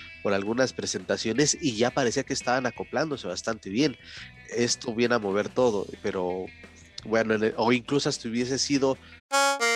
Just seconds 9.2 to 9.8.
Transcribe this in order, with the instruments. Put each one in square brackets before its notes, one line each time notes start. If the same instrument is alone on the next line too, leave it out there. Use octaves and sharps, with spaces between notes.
[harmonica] C#4
A#3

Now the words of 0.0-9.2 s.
por algunas presentaciones y ya parecía que estaban acoplándose bastante bien. Esto viene a mover todo, pero bueno, o incluso hasta hubiese sido